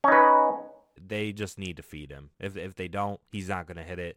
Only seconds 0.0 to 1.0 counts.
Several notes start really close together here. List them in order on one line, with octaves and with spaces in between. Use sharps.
C#4 D#4 B4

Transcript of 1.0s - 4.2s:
they just need to feed him. If if they don't, he's not going to hit it.